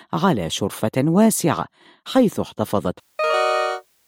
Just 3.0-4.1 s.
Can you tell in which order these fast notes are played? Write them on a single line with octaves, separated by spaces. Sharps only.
D#5 A#4 D5 F#4